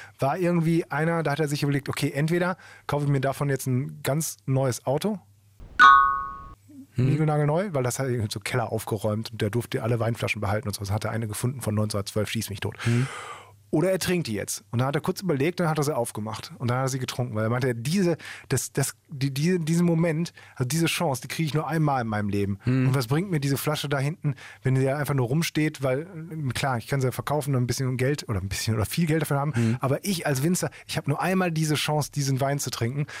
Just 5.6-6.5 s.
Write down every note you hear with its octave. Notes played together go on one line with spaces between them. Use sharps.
C#6 D#6 F#6